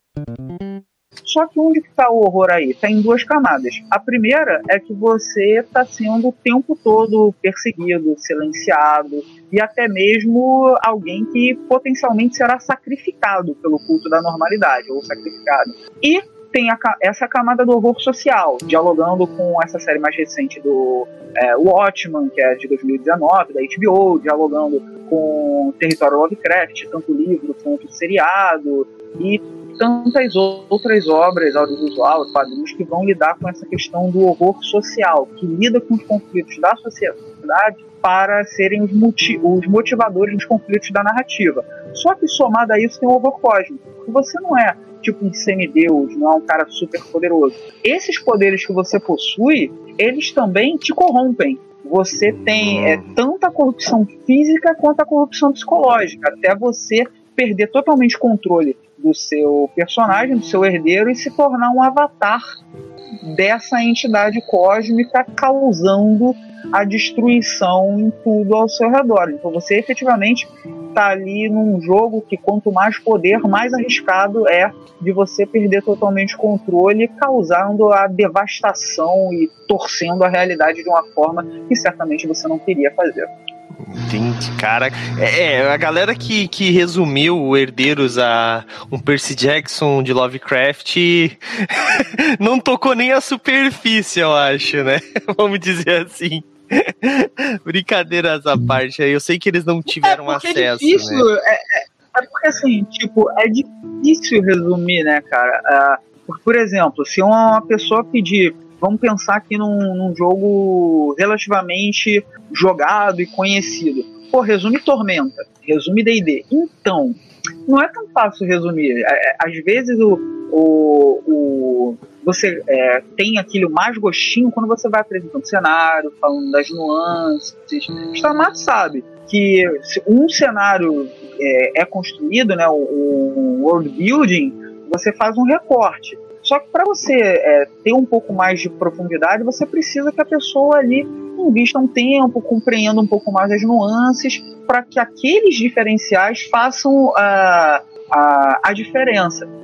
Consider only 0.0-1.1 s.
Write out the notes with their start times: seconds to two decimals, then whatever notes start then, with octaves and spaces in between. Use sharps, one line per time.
0.17 D3
0.28 A#2
0.38 C3
0.49 F3
0.60 G3